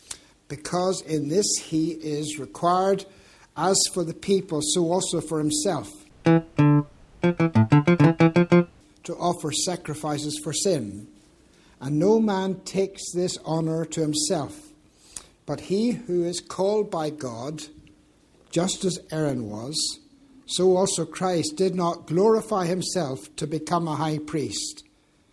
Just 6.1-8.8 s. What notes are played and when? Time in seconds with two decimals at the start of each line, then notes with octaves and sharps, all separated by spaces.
6.26 E3
6.59 D3
7.24 F3
7.40 E3
7.55 A2
7.72 D3
7.87 F3
8.00 D3
8.04 E3
8.20 E3
8.36 F3
8.52 F3